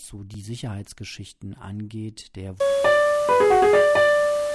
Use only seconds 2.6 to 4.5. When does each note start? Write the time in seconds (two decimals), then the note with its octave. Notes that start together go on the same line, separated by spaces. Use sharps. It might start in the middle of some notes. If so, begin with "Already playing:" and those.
Already playing: C#5
2.84 D5
3.29 B4
3.40 G#4
3.50 F#4
3.62 G#4
3.73 D5
3.95 D5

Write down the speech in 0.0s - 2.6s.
so die Sicherheitsgeschichten angeht. Der